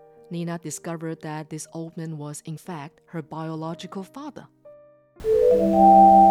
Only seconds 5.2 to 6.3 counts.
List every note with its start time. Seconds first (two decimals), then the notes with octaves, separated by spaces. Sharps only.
5.24 A4
5.33 B4
5.42 D5
5.51 G3 E4 E5
5.73 G5
5.96 E5